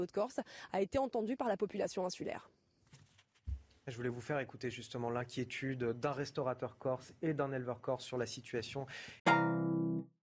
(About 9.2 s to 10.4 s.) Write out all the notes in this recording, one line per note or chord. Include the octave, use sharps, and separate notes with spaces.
C2 E3 F5 A#5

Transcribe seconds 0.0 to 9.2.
Haute-Corse a été entendu par la population insulaire. Je voulais vous faire écouter justement l'inquiétude d'un restaurateur corse et d'un éleveur corse sur la situation